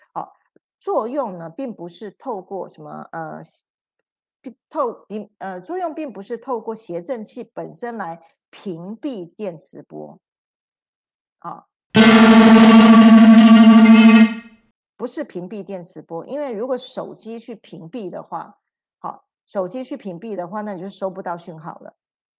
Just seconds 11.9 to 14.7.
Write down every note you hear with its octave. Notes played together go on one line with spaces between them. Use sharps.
A3 A#3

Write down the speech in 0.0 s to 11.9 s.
好，作用呢，并不是透过什么呃，透并呃，作用并不是透过谐振器本身来屏蔽电磁波。啊，